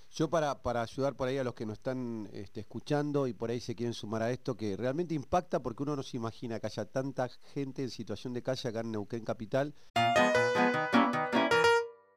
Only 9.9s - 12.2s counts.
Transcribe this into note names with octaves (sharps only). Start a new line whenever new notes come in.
A#2 F5
F3 G#3 B3 D#5
A#2 B4
F3 G#3 B3
D#3
G3 A#3 C#4 E4
D#3
G3 A#3 C#4 E4
E3 A#4
A#4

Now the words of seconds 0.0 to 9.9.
Yo para, para ayudar por ahí a los que nos están este, escuchando y por ahí se quieren sumar a esto, que realmente impacta porque uno no se imagina que haya tanta gente en situación de calle acá en Neuquén Capital